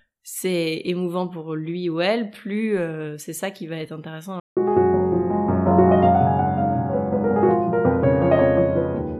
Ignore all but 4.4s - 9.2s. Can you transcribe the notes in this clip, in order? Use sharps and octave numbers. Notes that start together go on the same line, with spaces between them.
G#3 F#4
G#4
F#2 F#4
F#1
F3
G#3
F#2
F#1 F4
F#4
G#3
D#5
F#2 F5
F#5
C#3
G#5
G#1 F#5
G#1 F5
C#3
C#5
G#1 B4
G#1 B4
A#4
G#1
G#4
F#4
F3 F4
F3
A#4
F2 B4
C#3 C#5
F3 C#5
D#5
F2 C#5
F3 C#5
F3 B4
D#2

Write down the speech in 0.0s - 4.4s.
c'est émouvant pour lui ou elle, plus euh, c'est ça qui va être intéressant dans